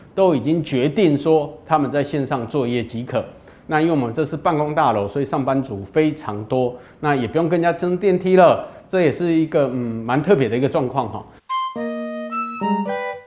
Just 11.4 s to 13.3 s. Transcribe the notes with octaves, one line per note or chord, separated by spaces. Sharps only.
C6
A#3 D#5
E6
G3 G#3 A#5
B4 D5 G5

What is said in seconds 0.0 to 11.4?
都已经决定说他们在线上作业即可。那因为我们这是办公大楼，所以上班族非常多，那也不用跟人家争电梯了。这也是一个嗯蛮特别的一个状况哈。